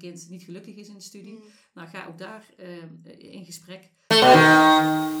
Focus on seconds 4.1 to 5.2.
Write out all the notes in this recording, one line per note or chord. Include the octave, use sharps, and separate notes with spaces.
A3
B2
D#3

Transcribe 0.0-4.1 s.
kind niet gelukkig is in de studie, Mm. nou ga ook daar in gesprek